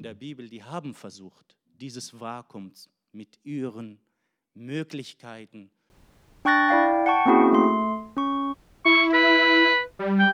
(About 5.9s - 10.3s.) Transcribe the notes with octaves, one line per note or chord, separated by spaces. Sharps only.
D4 G5 C#6 F#6 A6 A#6
E4 D5 F5 G5
F#5 G5 A5 C#6
A#3 C4 C#4 E4 F#4 G#4
A3 C6
C#4 C#6
E4 C#6
B4
G3
G5